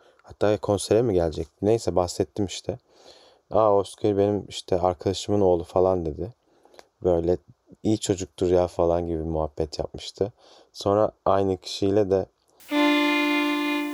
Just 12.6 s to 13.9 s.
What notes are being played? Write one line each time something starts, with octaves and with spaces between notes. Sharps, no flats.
D4 F4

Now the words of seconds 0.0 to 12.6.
Hatta konsere mi gelecek? Neyse bahsettim işte. Aa Oscar benim işte arkadaşımın oğlu falan dedi. Böyle iyi çocuktur ya falan gibi muhabbet yapmıştı. Sonra aynı kişiyle de